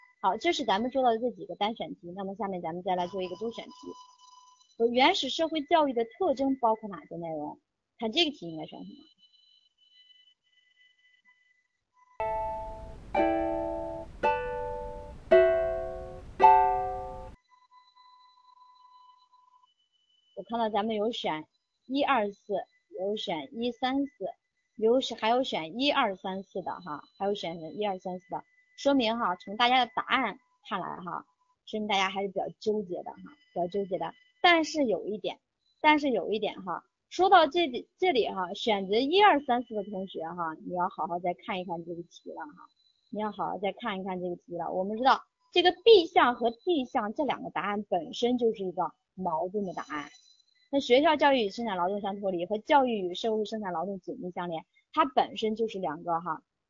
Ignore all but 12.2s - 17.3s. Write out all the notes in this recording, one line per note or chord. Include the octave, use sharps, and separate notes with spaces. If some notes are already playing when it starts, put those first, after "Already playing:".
Already playing: A4 E5 A5
E4 A4 D5 G5
B4 D5 A5
F#4 C5 E5
G4 C5 F#5 A5